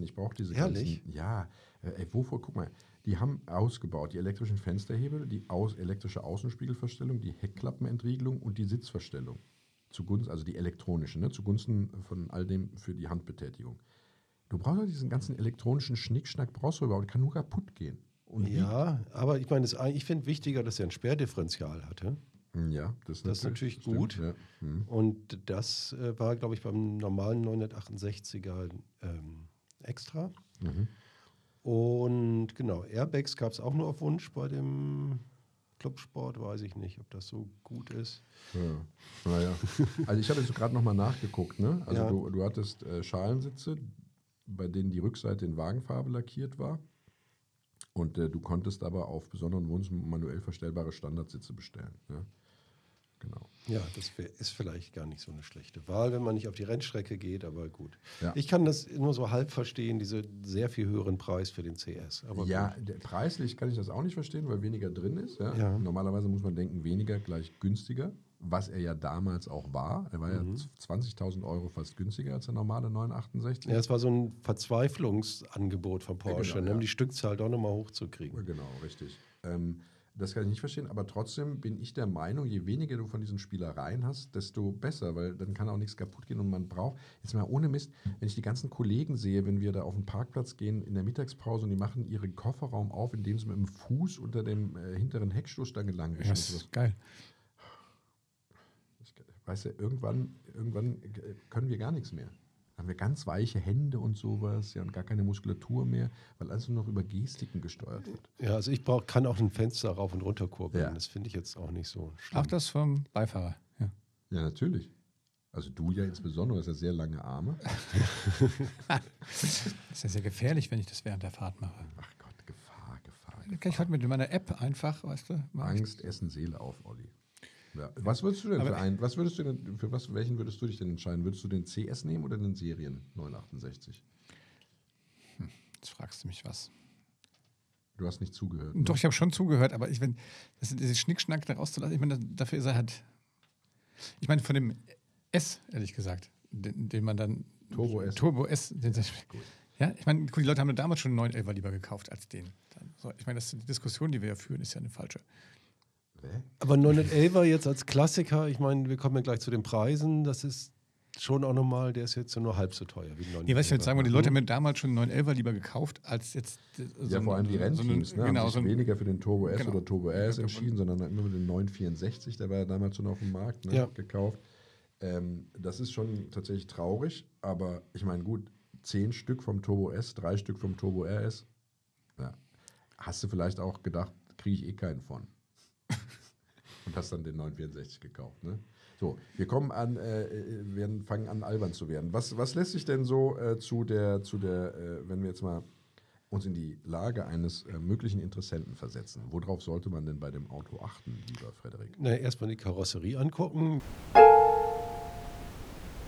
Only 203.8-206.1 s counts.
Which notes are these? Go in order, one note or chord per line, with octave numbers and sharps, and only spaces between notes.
A4 A#4 F5 G#5